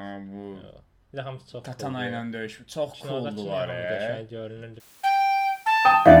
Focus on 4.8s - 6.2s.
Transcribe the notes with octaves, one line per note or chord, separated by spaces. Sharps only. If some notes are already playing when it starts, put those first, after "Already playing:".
G5
A5
G5 D#6
E2 E3 B3 D4 D5 F5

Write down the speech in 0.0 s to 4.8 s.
Ha, bu Yox. Bir də hamısı çox katana ilə döyüş çox Kinoda cooldular. Qəşəng e. görünürdü.